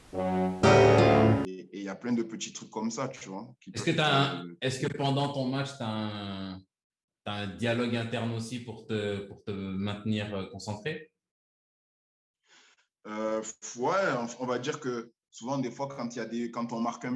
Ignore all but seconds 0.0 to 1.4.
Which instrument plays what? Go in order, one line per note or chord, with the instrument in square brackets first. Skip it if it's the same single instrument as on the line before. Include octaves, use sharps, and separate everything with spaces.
[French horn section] F#2 F#3
[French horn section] D2 [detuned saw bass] A2 [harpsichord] C#3 F#3 G3 [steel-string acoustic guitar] G4 F#5 G#5
[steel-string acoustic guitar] F4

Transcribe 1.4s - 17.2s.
il y a plein de petits trucs comme ça, tu vois. Est-ce que, as est que pendant ton match, tu as un... un dialogue interne aussi pour te, pour te maintenir euh, concentré? Euh, Ouais, on va dire que souvent, des fois, quand, y a des, quand on marque un